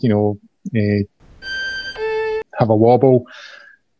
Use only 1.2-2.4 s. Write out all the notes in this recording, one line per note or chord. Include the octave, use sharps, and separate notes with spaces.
G6
A4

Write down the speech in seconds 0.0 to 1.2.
you know, uh,